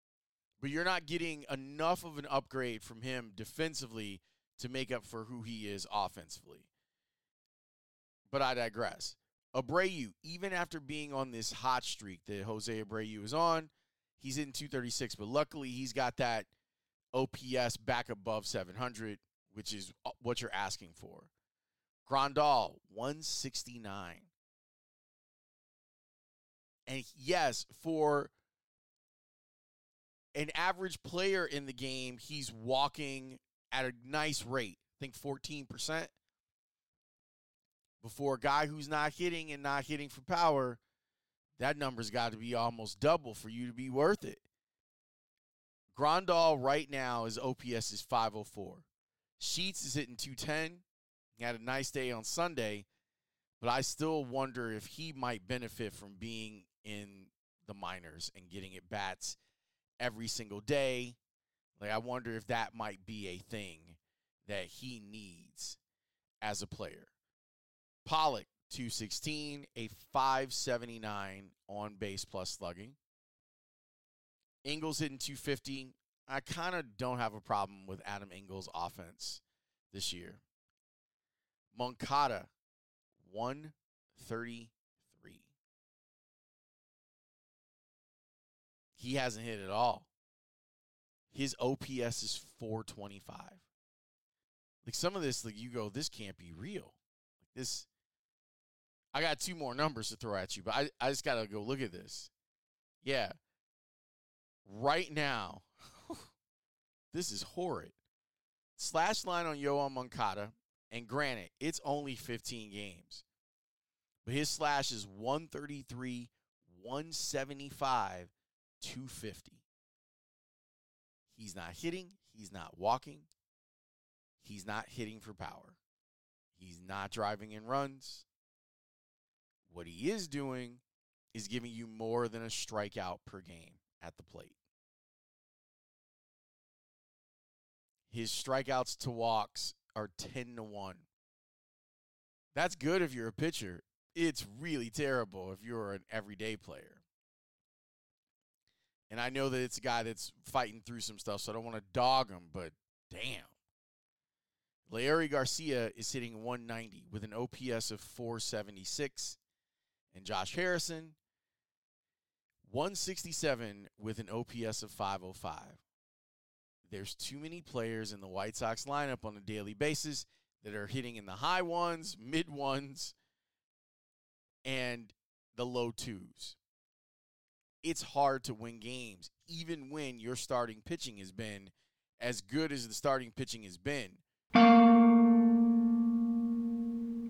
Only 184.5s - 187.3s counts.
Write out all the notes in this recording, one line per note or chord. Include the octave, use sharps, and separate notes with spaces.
A3 A#3 F5